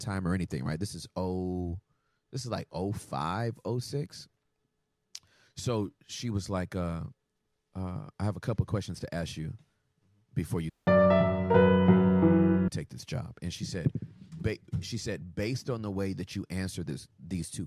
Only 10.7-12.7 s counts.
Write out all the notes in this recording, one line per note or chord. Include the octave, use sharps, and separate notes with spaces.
F#2 D5
E5
F#2
A#4
F#2 B4
F#2
E3